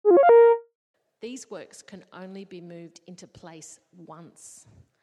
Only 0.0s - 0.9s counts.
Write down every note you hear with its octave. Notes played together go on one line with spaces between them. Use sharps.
G#4
F4
C#5
F5
A#4